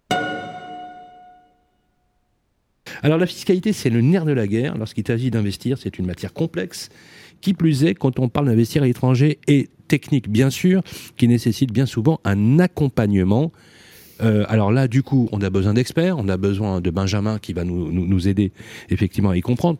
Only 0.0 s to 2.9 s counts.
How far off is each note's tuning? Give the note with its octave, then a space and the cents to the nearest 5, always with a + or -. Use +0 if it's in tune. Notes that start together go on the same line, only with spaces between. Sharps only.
F#5 -35